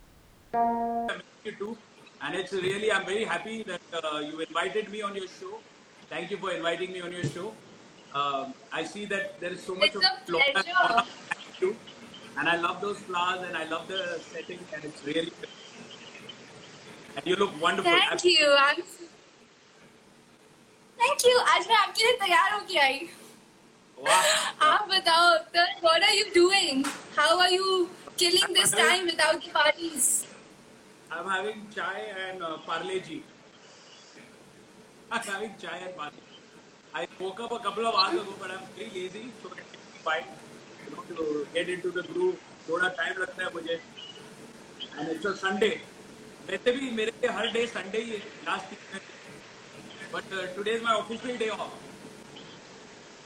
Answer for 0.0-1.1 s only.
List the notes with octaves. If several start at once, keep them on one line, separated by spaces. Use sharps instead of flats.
A#3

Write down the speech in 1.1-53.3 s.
I'm missing you too, and it's really I'm very happy that uh, you invited me on your show. Thank you for inviting me on your show. Um, I see that there is so much It's of a flowers pleasure. around you, and I love those flowers, and I love the setting, and it's really. And you look wonderful. Thank you. I'm. Thank you. आज मैं आपके लिए तैयार होके आई. आप बताओ what are you doing how are you killing this time without parties I am having chai and Parle G I am having chai and Parle I woke up a couple of hours ago but I am very lazy so fine to get into the group थोड़ा time लगता है मुझे. And it's a Sunday वैसे भी मेरे हर day Sunday ही है. Last but today is my official day off